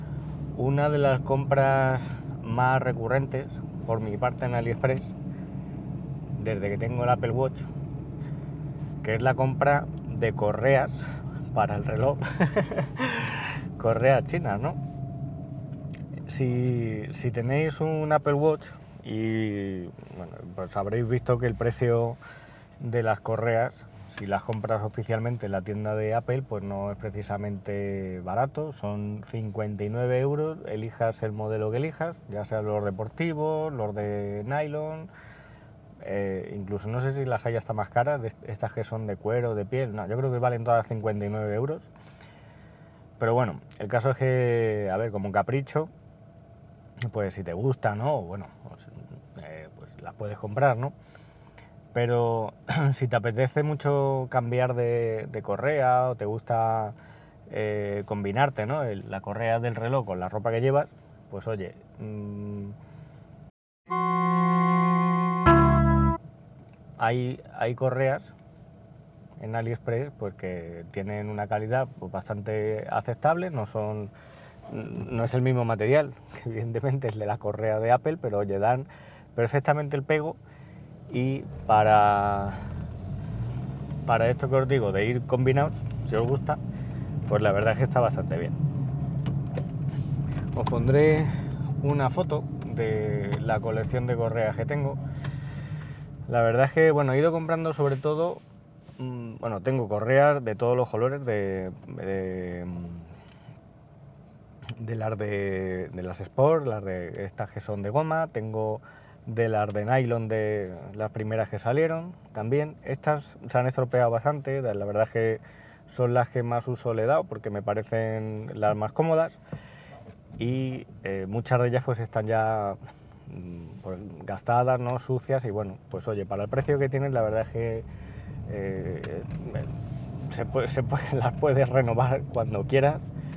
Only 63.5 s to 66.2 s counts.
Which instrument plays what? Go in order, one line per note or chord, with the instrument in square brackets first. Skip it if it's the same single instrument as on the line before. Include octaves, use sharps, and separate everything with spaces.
[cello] F3 [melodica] F#4 C6
[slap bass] C#2 [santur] E4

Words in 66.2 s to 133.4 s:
hay, hay correas en AliExpress pues que tienen una calidad pues, bastante aceptable, no son no es el mismo material, que evidentemente es de la correa de Apple, pero oye, dan perfectamente el pego y para para esto que os digo, de ir combinados, si os gusta, pues la verdad es que está bastante bien. Os pondré una foto de la colección de correas que tengo. La verdad es que, bueno, he ido comprando sobre todo, mmm, bueno, tengo correas de todos los colores, de, de, de las de, de, las Sport, las de estas que son de goma, tengo de las de nylon de las primeras que salieron también. Estas se han estropeado bastante, la verdad es que son las que más uso le he dado porque me parecen las más cómodas y eh, muchas de ellas pues están ya pues, gastadas, ¿no? sucias y bueno, pues oye, para el precio que tienen la verdad es que eh, se, puede, se puede, las puedes renovar cuando quieras